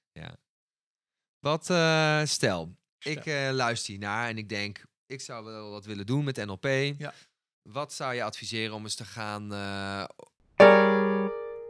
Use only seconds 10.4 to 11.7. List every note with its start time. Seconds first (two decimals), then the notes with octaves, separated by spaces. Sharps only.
10.60 G3 G#4 A#4 C#5 D5